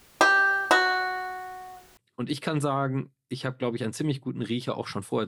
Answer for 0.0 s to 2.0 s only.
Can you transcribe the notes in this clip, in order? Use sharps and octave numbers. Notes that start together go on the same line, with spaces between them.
G4
F#4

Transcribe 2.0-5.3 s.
Und ich kann sagen, ich habe, glaube ich, einen ziemlich guten Riecher auch schon vorher